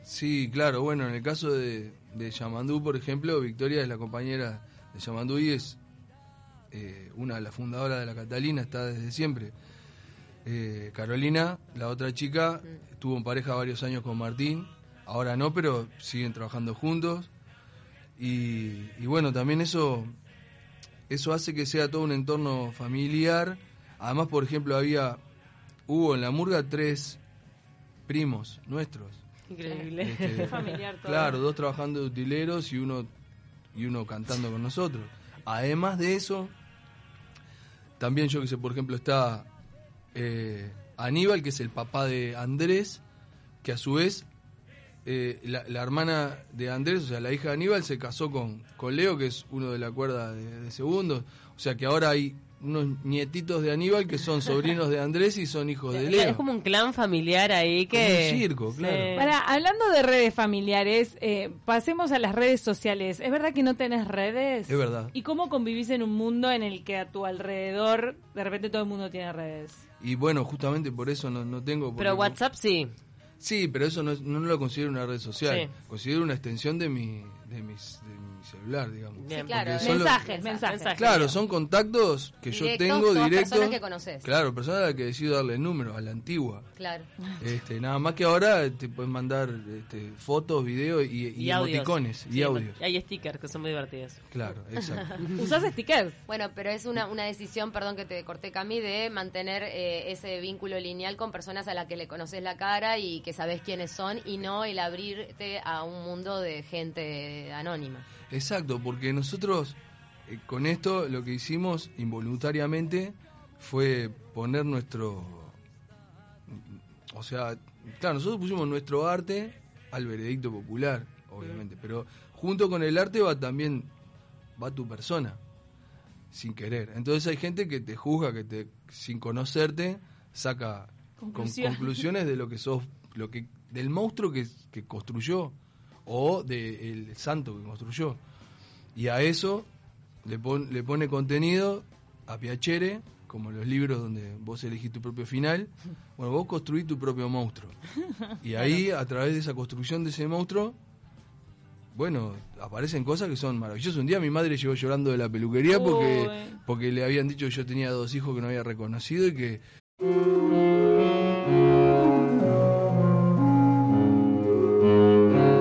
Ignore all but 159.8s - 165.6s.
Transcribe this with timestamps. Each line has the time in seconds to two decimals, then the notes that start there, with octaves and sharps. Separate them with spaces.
160.00 F3 F#4
160.12 F#4
160.24 F#4
160.36 D#4
160.49 F3
160.72 G#4
160.96 F#3
161.44 C#3 F4
161.92 D#4
162.05 C#4
162.17 B3
162.29 B3
162.40 B2 F#3
162.88 B2 F3
163.37 B2 C#4
163.85 G#2 C#4
164.33 G#2
164.44 G#4
164.53 F#4
164.63 G#4
164.81 G#2
165.30 C#3 F#4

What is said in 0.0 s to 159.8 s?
Sí, claro. Bueno, en el caso de, de Yamandú, por ejemplo, Victoria es la compañera de Yamandú y es eh, una de las fundadoras de la Catalina, está desde siempre. Eh, Carolina, la otra chica, estuvo en pareja varios años con Martín, ahora no, pero siguen trabajando juntos. Y, y bueno, también eso, eso hace que sea todo un entorno familiar. Además, por ejemplo, había, hubo en la murga tres primos nuestros. Increíble. Este, familiar todo. Claro, dos trabajando de utileros y uno y uno cantando con nosotros. Además de eso, también yo que sé, por ejemplo, está eh, Aníbal, que es el papá de Andrés, que a su vez eh, la, hermana de Andrés, o sea, la hija de Aníbal, se casó con, con Leo, que es uno de la cuerda de, de segundos. O sea que ahora hay unos nietitos de Aníbal que son sobrinos de Andrés y son hijos de Leo. Es como un clan familiar ahí que... Como un circo, claro. Para, hablando de redes familiares, eh, pasemos a las redes sociales. ¿Es verdad que no tenés redes? Es verdad. ¿Y cómo convivís en un mundo en el que a tu alrededor de repente todo el mundo tiene redes? Y bueno, justamente por eso no, no tengo... Pero WhatsApp sí. Sí, pero eso no, es- no lo considero una red social. Sí. Considero una extensión de mi, de mis- de mi celular, digamos. Bien. claro. Mensajes, mensajes. Mensajes. Claro, son contactos que yo tengo directos. personas que conoces. Claro, personas a las que decido darle el número, a la antigua. Claro. Este, nada más que ahora te pueden mandar este, fotos, videos y, y Y, audios. emoticones y Sí, audios. y Hay stickers que son muy divertidos. Claro, exacto. ¿Usás stickers? Bueno, pero es una, una decisión, perdón que te corté Cami, de mantener eh, ese vínculo lineal con personas a las que le conoces la cara y que sabes quiénes son y no el abrirte a un mundo de gente anónima. Exacto, porque nosotros eh, con esto lo que hicimos involuntariamente fue poner nuestro... O sea, claro, nosotros pusimos nuestro arte al veredicto popular, obviamente, pero junto con el arte va también, va tu persona, sin querer. Entonces hay gente que te juzga, que te sin conocerte saca con- conclusiones de lo que sos, lo que del monstruo que, que construyó o del santo que construyó. Y a eso le, pon- le pone contenido a Piacere, como los libros donde vos elegís tu propio final. Bueno, vos construís tu propio monstruo. Y ahí, a través de esa construcción de ese monstruo, bueno, aparecen cosas que son maravillosas. Un día mi madre llegó llorando de la peluquería porque, Uy. porque le habían dicho que yo tenía dos hijos que no había reconocido y que,